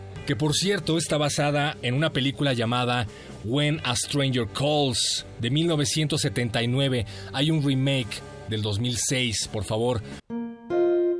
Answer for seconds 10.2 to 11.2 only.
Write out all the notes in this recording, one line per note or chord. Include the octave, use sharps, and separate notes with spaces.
A#3
F4 C5 D#5